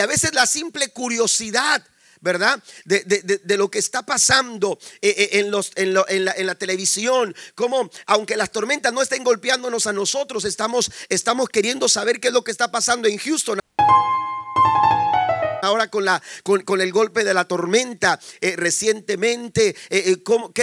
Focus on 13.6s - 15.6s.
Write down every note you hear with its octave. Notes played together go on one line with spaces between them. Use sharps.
G#5
C6
C6
A5
G#5
A5
G#5
F#5
E5
D#5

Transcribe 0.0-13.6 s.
a veces la simple curiosidad ¿verdad? De, lo que está pasando eh, eh, en, los, en, la, televisión, como aunque las tormentas no estén golpeándonos a nosotros, estamos, estamos queriendo saber qué es lo que está pasando en Houston